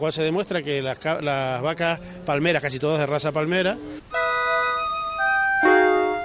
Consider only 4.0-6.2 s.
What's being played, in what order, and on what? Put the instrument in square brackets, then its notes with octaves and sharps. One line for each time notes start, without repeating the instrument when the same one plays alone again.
[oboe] B4 [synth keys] E5 [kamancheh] D#6
[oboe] G5
[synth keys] D#4 F#4 G#4 [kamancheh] F5